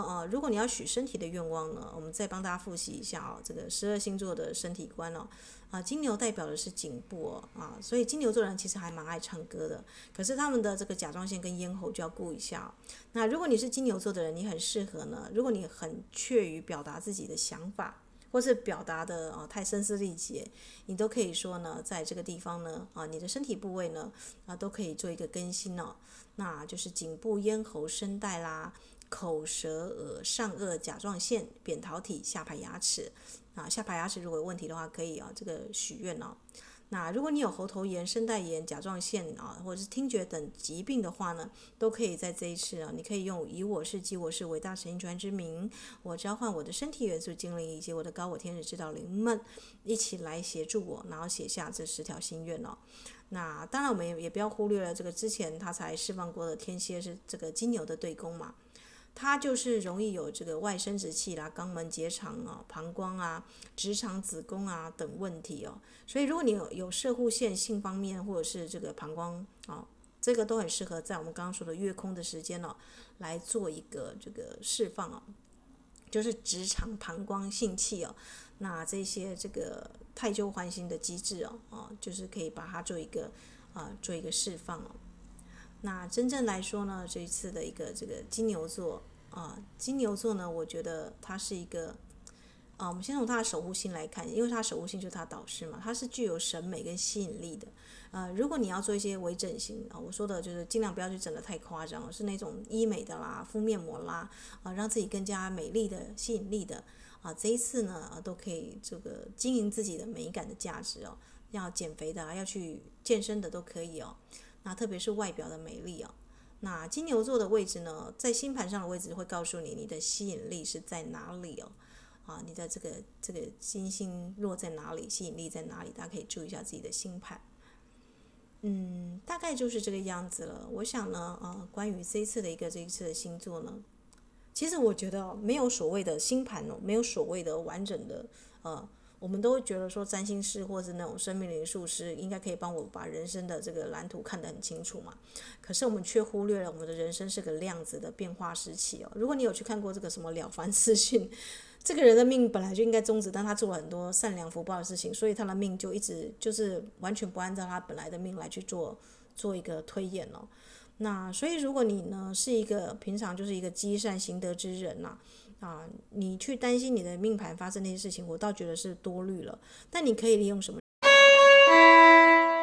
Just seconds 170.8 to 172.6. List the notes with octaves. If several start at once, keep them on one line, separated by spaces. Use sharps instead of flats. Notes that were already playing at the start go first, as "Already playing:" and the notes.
C#5
C#5
E4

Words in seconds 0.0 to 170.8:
呃，如果你要许身体的愿望呢，我们再帮大家复习一下哦。这个十二星座的身体观哦，啊，金牛代表的是颈部哦，啊，所以金牛座人其实还蛮爱唱歌的。可是他们的这个甲状腺跟咽喉就要顾一下哦。那如果你是金牛座的人，你很适合呢。如果你很确于表达自己的想法，或是表达的啊太声嘶力竭，你都可以说呢，在这个地方呢，啊，你的身体部位呢，啊，都可以做一个更新哦。那就是颈部、咽喉、声带啦。口舌耳上颚甲状腺扁桃体下排牙齿啊，下排牙齿如果有问题的话，可以啊这个许愿哦。那如果你有喉头炎、声带炎、甲状腺啊，或者是听觉等疾病的话呢，都可以在这一次啊，你可以用以我是及我是伟大神传之名，我召唤我的身体元素精灵以及我的高我天使指导灵们一起来协助我，然后写下这十条心愿哦。那当然我们也也不要忽略了这个之前他才释放过的天蝎是这个金牛的对宫嘛。它就是容易有这个外生殖器啦、肛门结肠啊、膀胱啊、直肠、子宫啊等问题哦。所以如果你有有射护腺性方面或者是这个膀胱啊，这个都很适合在我们刚刚说的月空的时间哦，来做一个这个释放哦。就是直肠、膀胱、性器哦，那这些这个太纠环形的机制哦，哦，就是可以把它做一个啊、做一个释放哦。那真正来说呢，这一次的一个这个金牛座啊，金牛座呢，我觉得它是一个。啊，我们先从他的守护星来看，因为他守护星就是他导师嘛，他是具有审美跟吸引力的。呃，如果你要做一些微整形啊，我说的就是尽量不要去整得太夸张，是那种医美的啦、敷面膜啦，啊，让自己更加美丽的、吸引力的啊，这一次呢，啊，都可以这个经营自己的美感的价值哦。要减肥的啊，要去健身的都可以哦。那特别是外表的美丽哦。那金牛座的位置呢，在星盘上的位置会告诉你，你的吸引力是在哪里哦。啊，你的这个这个金星落在哪里，吸引力在哪里？大家可以注意一下自己的星盘。嗯，大概就是这个样子了。我想呢，呃，关于这一次的一个这一次的星座呢，其实我觉得没有所谓的星盘哦，没有所谓的完整的呃。我们都会觉得说占星师或者是那种生命灵数师应该可以帮我把人生的这个蓝图看得很清楚嘛，可是我们却忽略了我们的人生是个量子的变化时期哦。如果你有去看过这个什么了凡四训，这个人的命本来就应该终止，但他做了很多善良福报的事情，所以他的命就一直就是完全不按照他本来的命来去做做一个推演哦。那所以如果你呢是一个平常就是一个积善行德之人呐。啊，你去担心你的命盘发生那些事情，我倒觉得是多虑了。但你可以利用什么？